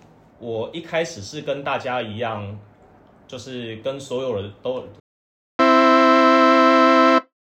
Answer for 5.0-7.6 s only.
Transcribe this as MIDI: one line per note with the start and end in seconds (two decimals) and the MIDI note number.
5.59 7.18 60
5.59 7.18 64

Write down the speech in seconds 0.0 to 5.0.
我一开始是跟大家一样，就是跟所有人都